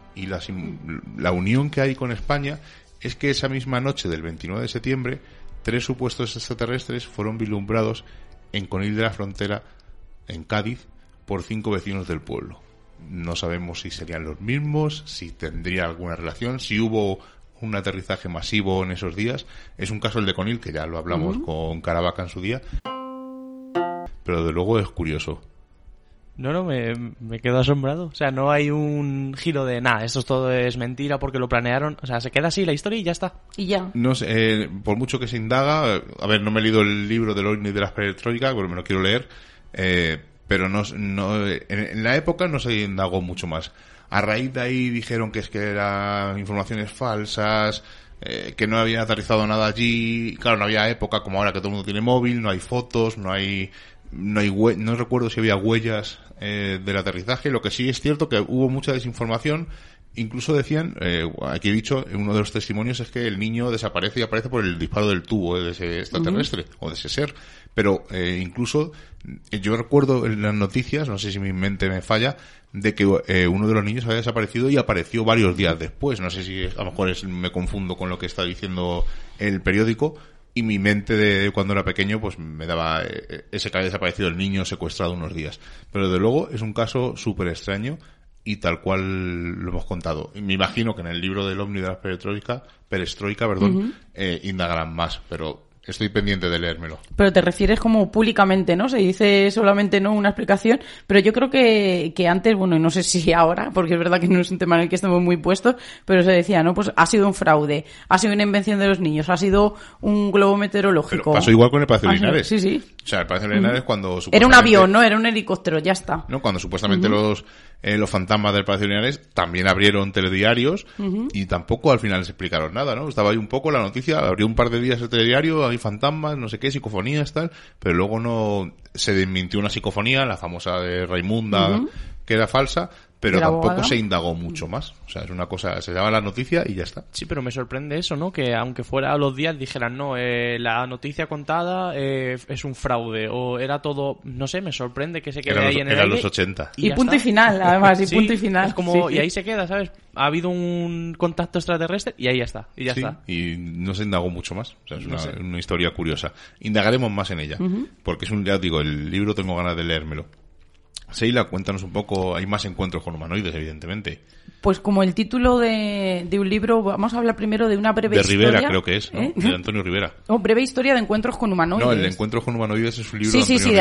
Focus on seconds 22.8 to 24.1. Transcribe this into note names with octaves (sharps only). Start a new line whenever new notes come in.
C4
F3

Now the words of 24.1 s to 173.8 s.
pero de luego es curioso. No, no, me, me quedo asombrado. O sea, no hay un giro de nada, esto todo es mentira porque lo planearon. O sea, se queda así la historia y ya está. Y ya. No sé, eh, por mucho que se indaga, a ver, no me he leído el libro del OVNI de la esfera electrónica, pero me lo quiero leer, eh, pero no, no en, en, la época no se indagó mucho más. A raíz de ahí dijeron que es que eran informaciones falsas, eh, que no había aterrizado nada allí. Claro, no había época como ahora que todo el mundo tiene móvil, no hay fotos, no hay no hay no recuerdo si había huellas eh, del aterrizaje. Lo que sí es cierto que hubo mucha desinformación. Incluso decían, eh, aquí he dicho, en uno de los testimonios es que el niño desaparece y aparece por el disparo del tubo de ese extraterrestre o de ese ser. Pero eh, incluso yo recuerdo en las noticias, no sé si mi mente me falla, de que eh, uno de los niños había desaparecido y apareció varios días después. No sé si a lo mejor es, me confundo con lo que está diciendo el periódico, y mi mente de cuando era pequeño pues me daba eh, ese que había desaparecido el niño secuestrado unos días. Pero de luego es un caso súper extraño y tal cual lo hemos contado. Me imagino que en el libro del Omni de la Perestroika, perestroika perdón, eh, indagarán más, pero Estoy pendiente de leérmelo. Pero te refieres como públicamente, ¿no? Se dice solamente no una explicación, pero yo creo que, que antes, bueno, y no sé si ahora, porque es verdad que no es un tema en el que estamos muy puestos, pero se decía, ¿no? Pues ha sido un fraude, ha sido una invención de los niños, ha sido un globo meteorológico. Pero pasó igual con el Palacio de Linares. Sí, sí. O sea, el Palacio de Linares cuando... Era un avión, ¿no? Era un helicóptero, ya está. No, cuando supuestamente los eh, los fantasmas del Palacio de Linares también abrieron telediarios y tampoco al final les explicaron nada, ¿no? Estaba ahí un poco la noticia, abrió un par de días el telediario, hay fantasmas, no sé qué, psicofonías, tal, pero luego no se desmintió una psicofonía, la famosa de Raimunda, que era falsa, pero tampoco se indagó mucho más. O sea, es una cosa, se daba la noticia y ya está. Sí, pero me sorprende eso, ¿no? Que aunque fuera a los días dijeran, no, eh, la noticia contada eh, es un fraude, o era todo, no sé, me sorprende que se quede ahí en el Era los 80. Y, punto y final, además, y punto y final. como, y ahí se queda, ¿sabes? Ha habido un contacto extraterrestre y ahí ya está, y ya está. y no se indagó mucho más. O sea, es una, historia curiosa. Indagaremos más en ella, porque es un, ya digo, el libro tengo ganas de leérmelo. Seila, cuéntanos un poco, hay más encuentros con humanoides, evidentemente. Pues como el título de, un libro, vamos a hablar primero de una breve historia. De Rivera, creo que es, ¿no? ¿Eh? De Antonio Rivera. Oh, breve historia de encuentros con humanoides. No, el de encuentros con humanoides es un libro sí, de Antonio Sí, sí, de